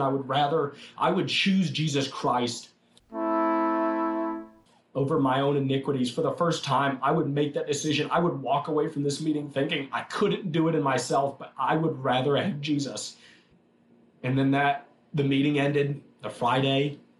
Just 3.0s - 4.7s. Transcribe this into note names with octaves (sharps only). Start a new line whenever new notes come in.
A3 C4 E4